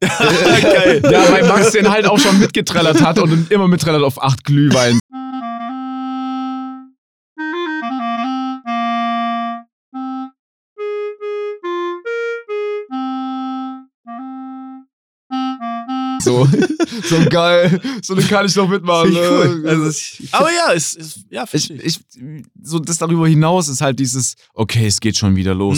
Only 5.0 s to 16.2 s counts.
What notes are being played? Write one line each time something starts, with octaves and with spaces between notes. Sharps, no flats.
C4
C4
A#3
A#3
C4
D#4
F4
D#4
A#3
C4
A#3
A#3
C4
A#3
C4
G#4
G#4
F4
A#4
G#4
C4
A#3
C4
C4
A#3
C4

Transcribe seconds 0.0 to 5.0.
Geil. ja, weil Max den halt auch schon mitgetrellert hat und immer mittrellert auf acht Glühwein